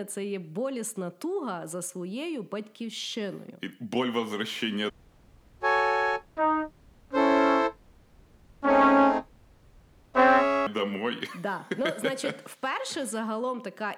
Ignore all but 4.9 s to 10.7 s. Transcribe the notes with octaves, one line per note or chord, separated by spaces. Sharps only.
F#4 A4 C#5 G#5
D#4
C#4 E4 A4 C5
A3 C4 C#4 D#4 G#4
C4 C#4 G#4 C#5 E5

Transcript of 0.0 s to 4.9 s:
це є болісна туга за своєю батьківщиною. И боль возвращения